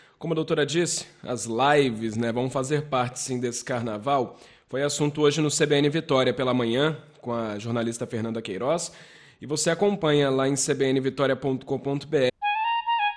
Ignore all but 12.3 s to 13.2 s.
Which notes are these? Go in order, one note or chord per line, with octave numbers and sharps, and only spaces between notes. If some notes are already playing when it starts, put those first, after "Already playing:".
G#5
A5
A#5
A#5
G#5